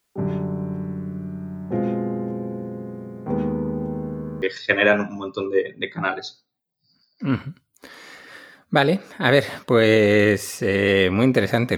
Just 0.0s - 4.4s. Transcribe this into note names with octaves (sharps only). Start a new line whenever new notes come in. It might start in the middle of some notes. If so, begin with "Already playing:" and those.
F#2 D3 G3
B2 G#3 C4 F4
D#2 D#3 G#3 B3